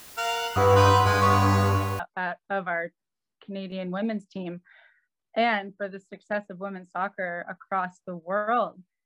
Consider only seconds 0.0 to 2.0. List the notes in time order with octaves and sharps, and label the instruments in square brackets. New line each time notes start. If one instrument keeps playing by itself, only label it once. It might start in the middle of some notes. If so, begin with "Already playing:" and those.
[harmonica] A#4 F5 F#5
[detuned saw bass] G2 [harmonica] E4 F#4 [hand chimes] B4 F#5 D#6
[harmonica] D#4 B4 D#5 [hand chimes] C6
[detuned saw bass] G2 [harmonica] G#3
[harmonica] B3 C#5 C#6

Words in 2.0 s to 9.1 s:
at, of our Canadian women's team, and for the success of women's soccer across the world.